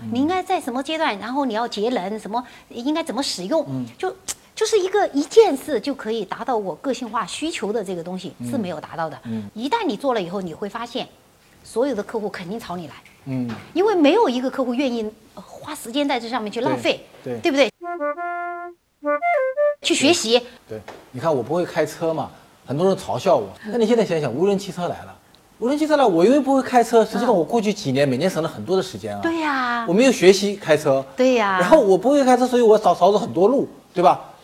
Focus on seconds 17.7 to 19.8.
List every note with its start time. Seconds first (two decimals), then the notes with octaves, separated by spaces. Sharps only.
17.81 F4
17.98 D4
18.16 F4
19.03 D4
19.21 F5
19.34 D5
19.37 C5
19.56 D5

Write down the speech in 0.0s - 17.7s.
你应该在什么阶段？然后你要节能，什么应该怎么使用？就就是一个一件事就可以达到我个性化需求的这个东西是没有达到的。一旦你做了以后，你会发现。所有的客户肯定朝你来，嗯，因为没有一个客户愿意花时间在这上面去浪费，对对不对？